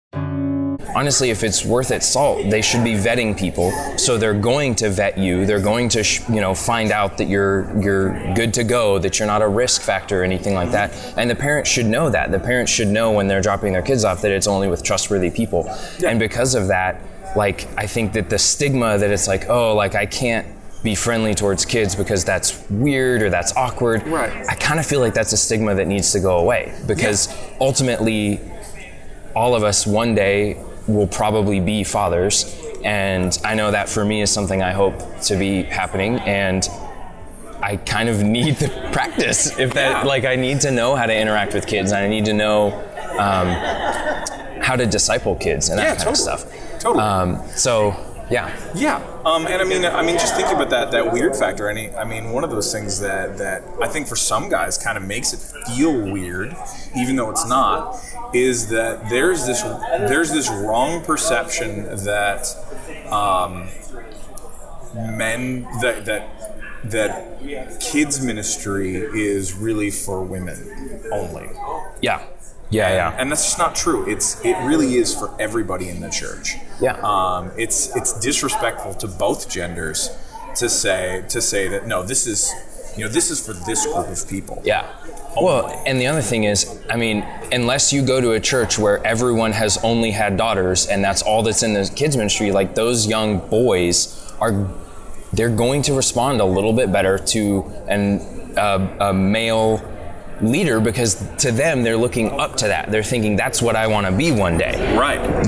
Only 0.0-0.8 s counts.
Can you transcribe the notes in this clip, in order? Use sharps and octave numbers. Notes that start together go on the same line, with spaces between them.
F#2 D3 F#3 C#4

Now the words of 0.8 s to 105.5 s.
honestly if it's worth its salt they should be vetting people. So they're going to vet you. They're going to sh- you know find out that you're you're good to go that you're not a risk factor or anything like that. And the parents should know that. The parents should know when they're dropping their kids off that it's only with trustworthy people. And because of that like i think that the stigma that it's like oh like i can't be friendly towards kids because that's weird or that's awkward. Right. I kind of feel like that's a stigma that needs to go away. Because ultimately all of us one day will probably be fathers. And i know that for me is something i hope to be happening. And i kind of need to practice if that Yeah. like i need to know how to interact with kids. And i need to know um, how to disciple kids and that Yeah, kind of stuff. Totally. um, so yeah Yeah, um, and I mean, I mean, just thinking about that that weird factor. Any, I mean, one of those things that that I think for some guys kind of makes it feel weird, even though it's not, is that there's this there's this wrong perception that um, men that that that kids ministry is really for women only. yeah yeah yeah and that's just not true. It's it really is for everybody in the church. Yeah. Um, it's it's disrespectful to both genders to say to say that no, this is you know this is for this group of people. Yeah. Well, and the other thing is, I mean, unless you go to a church where everyone has only had daughters and that's all that's in the kids ministry, like those young boys are, they're going to respond a little bit better to an uh, a male leader because to them they're looking up to that. They're thinking that's what I want to be one day Right.